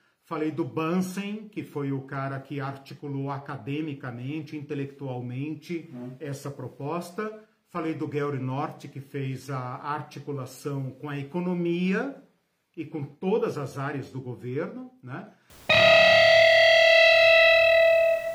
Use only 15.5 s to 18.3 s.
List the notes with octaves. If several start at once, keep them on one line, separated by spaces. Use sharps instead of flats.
D#5 E5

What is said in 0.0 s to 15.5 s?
Falei do Bunsen, que foi o cara que articulou academicamente, intelectualmente hum. essa proposta. Falei do Gary Norte, que fez a articulação com a economia e com todas as áreas do governo, né?